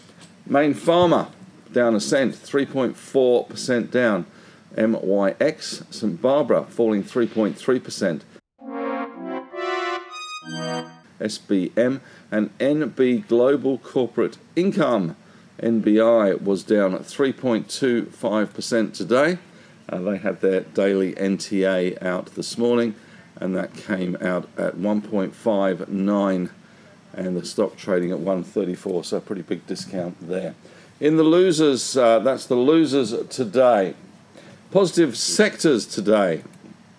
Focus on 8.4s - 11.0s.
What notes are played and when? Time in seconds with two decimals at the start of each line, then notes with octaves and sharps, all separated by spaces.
8.61 A#3 C4 C#4
9.15 F#3 C4 E4
9.52 F4 F#4 D5 E5
10.09 D#6
10.44 E3 B3 D#4 G6